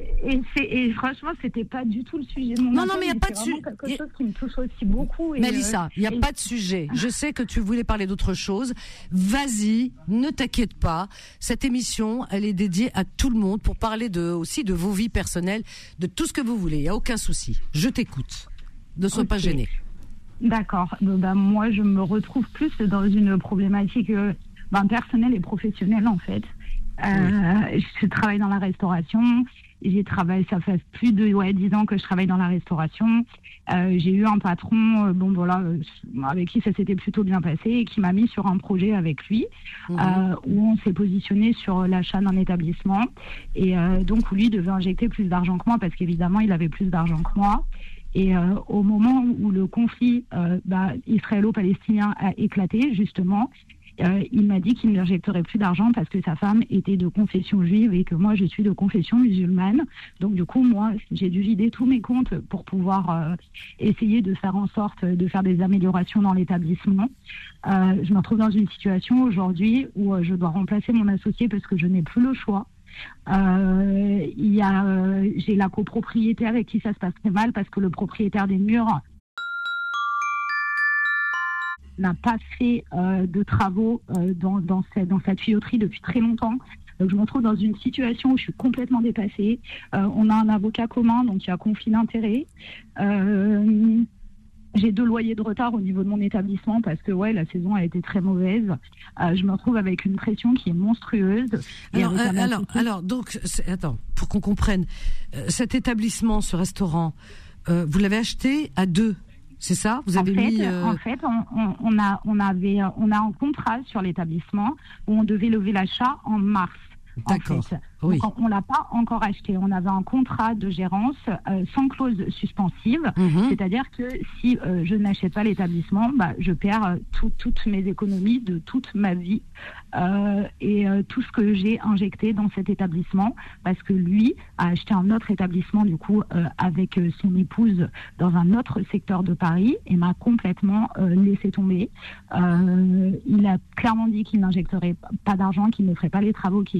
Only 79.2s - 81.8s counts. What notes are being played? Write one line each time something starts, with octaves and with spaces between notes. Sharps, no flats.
F6
F6
D6
D7
A6
A6
F6
C6
F6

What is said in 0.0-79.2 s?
Et, et, franchement c'était pas du tout le sujet de mon non non mais il y a pas de sujet quelque chose qui me touche aussi beaucoup et Mélissa euh, il y a pas de sujet. Je sais que tu voulais parler d'autre chose. Vas-y ne t'inquiète pas. Cette émission elle est dédiée à tout le monde pour parler de aussi de vos vies personnelles de tout ce que vous voulez. Il y a aucun souci. Je t'écoute. Ne sois pas gênée D'accord. Ben, moi, je me retrouve plus dans une problématique euh, ben, personnelle et professionnelle, en fait. Euh, je travaille dans la restauration. J'ai travaillé, ça fait plus de ouais, 10 ans que je travaille dans la restauration. Euh, j'ai eu un patron, euh, bon voilà, euh, avec qui ça s'était plutôt bien passé et qui m'a mis sur un projet avec lui euh, où on s'est positionné sur l'achat d'un établissement et donc où lui devait injecter plus d'argent que moi parce qu'évidemment il avait plus d'argent que moi. Et euh, au moment où le conflit euh, bah, israélo-palestinien a éclaté, justement, euh, il m'a dit qu'il n'injecterait plus d'argent parce que sa femme était de confession juive et que moi je suis de confession musulmane. Donc du coup, moi, j'ai dû vider tous mes comptes pour pouvoir essayer de faire en sorte de faire des améliorations dans l'établissement. je me retrouve dans une situation aujourd'hui où je dois remplacer mon associé parce que je n'ai plus le choix. Euh, il y a, euh, j'ai la copropriété avec qui ça se passe très mal parce que le propriétaire des murs